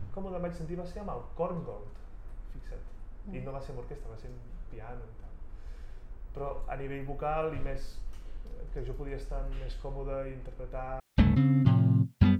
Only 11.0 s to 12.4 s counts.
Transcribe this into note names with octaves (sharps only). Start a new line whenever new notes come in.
F1 C#2 G2 A3
C#3 C4
A2 C3 F3
F#2 G3 G#3 B3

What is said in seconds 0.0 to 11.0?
còmode em vaig sentir va ser amb el Korngold, fixa't i no va ser amb orquestra, va ser amb piano i tal. Però a nivell vocal i més que jo podia estar més còmode i interpretar